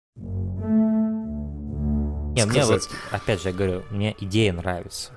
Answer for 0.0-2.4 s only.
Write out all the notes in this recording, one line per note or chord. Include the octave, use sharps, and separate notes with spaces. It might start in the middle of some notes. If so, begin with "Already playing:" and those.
F#1
A3
D2
D2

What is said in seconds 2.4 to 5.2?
не, мне сказать. вот, опять же, я говорю, мне идея нравится.